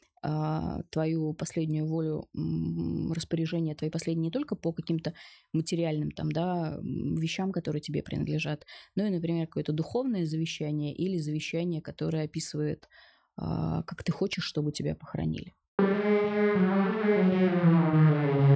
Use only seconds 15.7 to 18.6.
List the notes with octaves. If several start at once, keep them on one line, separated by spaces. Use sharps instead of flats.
G3
G#3
G#3
F#3
G3
A3
G#3
F#3
F#3
F3
E3
D#3
D#3
D3
C#3
C#3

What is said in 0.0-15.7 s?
а, твою последнюю волю м, распоряжения, твои последние не только по каким-то материальным там, да, вещам, которые тебе принадлежат, но и, например, какое-то духовное завещание или завещание, которое описывает, а, как ты хочешь, чтобы тебя похоронили.